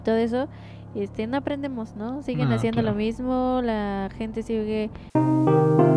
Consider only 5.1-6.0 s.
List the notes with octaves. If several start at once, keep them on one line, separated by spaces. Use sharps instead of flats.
C3 D#4
D#3 G4
C3 F4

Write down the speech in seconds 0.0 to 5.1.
todo eso, este, no aprendemos, ¿no? Siguen No, haciendo lo claro. mismo, la gente sigue,